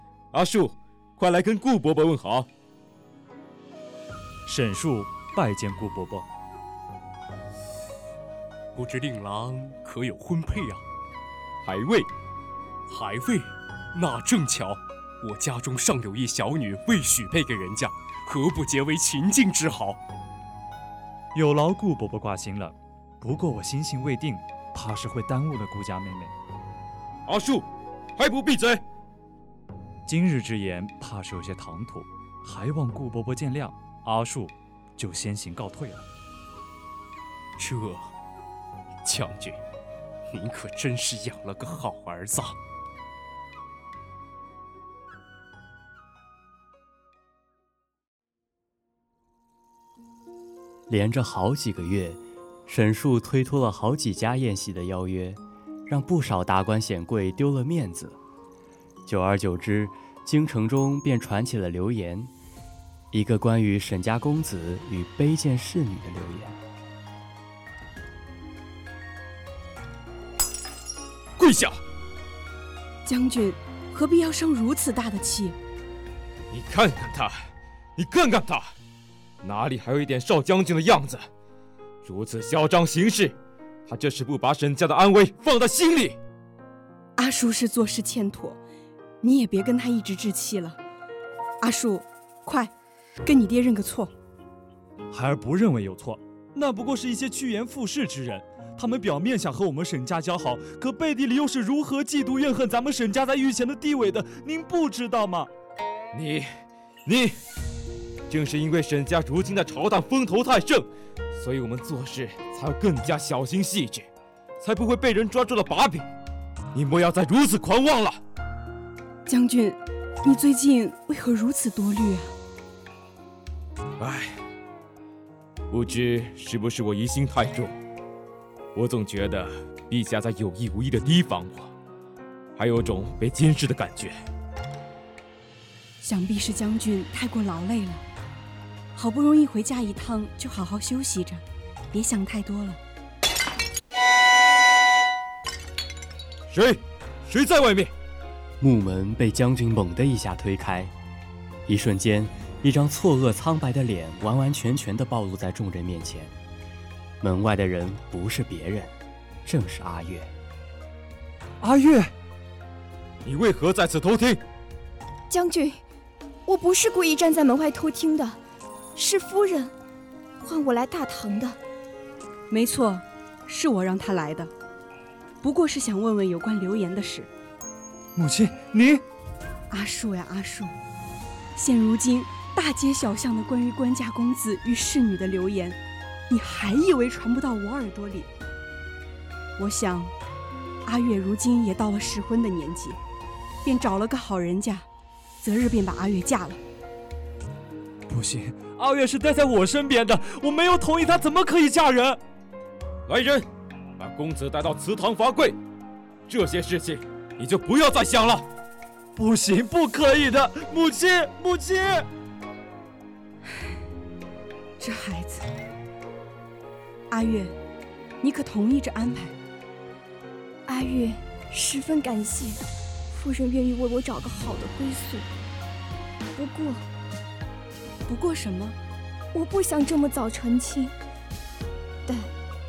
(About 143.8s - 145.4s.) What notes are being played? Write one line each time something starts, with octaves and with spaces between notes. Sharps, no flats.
F#5 B5